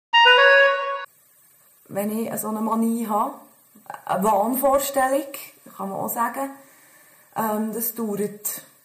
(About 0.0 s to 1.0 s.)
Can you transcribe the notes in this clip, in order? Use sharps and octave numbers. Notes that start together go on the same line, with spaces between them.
A#5
B4
C#5